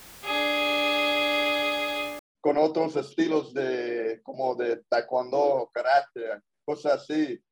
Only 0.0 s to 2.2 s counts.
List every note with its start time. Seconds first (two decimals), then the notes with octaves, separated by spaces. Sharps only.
0.25 D4 G#4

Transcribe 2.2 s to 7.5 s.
con otros estilos de, como de taekwondo, karate, cosas así.